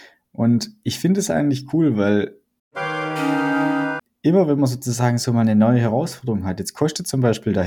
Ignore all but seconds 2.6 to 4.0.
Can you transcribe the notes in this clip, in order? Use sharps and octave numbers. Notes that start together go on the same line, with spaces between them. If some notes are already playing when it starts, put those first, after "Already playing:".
D#3 G4 B4 C#5 F5 C6 D6
C#4 D#4